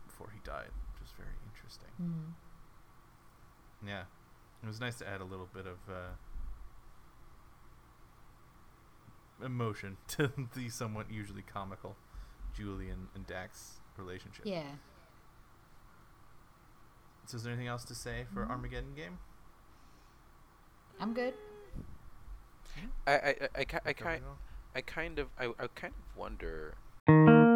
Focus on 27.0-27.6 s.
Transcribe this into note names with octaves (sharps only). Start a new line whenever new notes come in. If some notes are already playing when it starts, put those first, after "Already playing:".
D#3
A#3